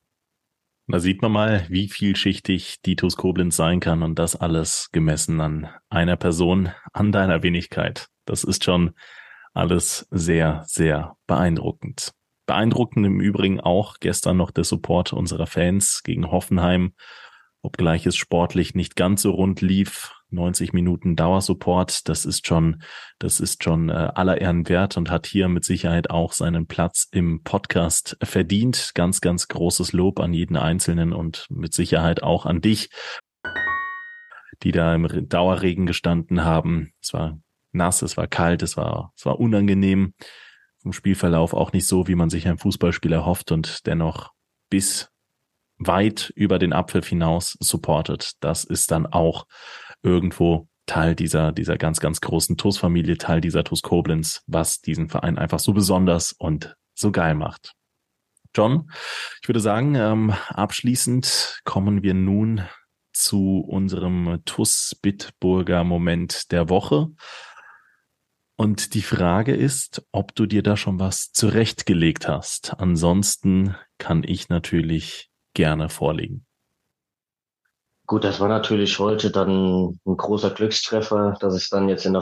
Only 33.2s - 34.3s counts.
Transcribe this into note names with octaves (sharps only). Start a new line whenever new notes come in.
F#6
A#6
C#6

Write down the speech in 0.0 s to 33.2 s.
Da sieht man mal, wie vielschichtig die TuS Koblenz sein kann und das alles gemessen an einer Person, an deiner Wenigkeit. Das ist schon alles sehr, sehr beeindruckend. Beeindruckend im Übrigen auch gestern noch der Support unserer Fans gegen Hoffenheim, obgleich es sportlich nicht ganz so rund lief. 90 Minuten Dauersupport, das ist schon, das ist schon äh, aller Ehren wert und hat hier mit Sicherheit auch seinen Platz im Podcast verdient. Ganz, ganz großes Lob an jeden Einzelnen und mit Sicherheit auch an dich,